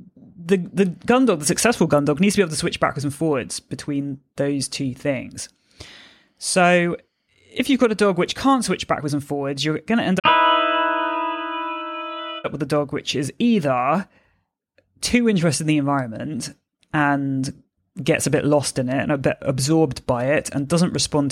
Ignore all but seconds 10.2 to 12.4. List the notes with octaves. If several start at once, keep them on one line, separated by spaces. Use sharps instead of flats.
D#4 E4 B4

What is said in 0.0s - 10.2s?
the the gun dog, the successful gun dog, needs to be able to switch backwards and forwards between those two things. So if you've got a dog which can't switch backwards and forwards, you're going to end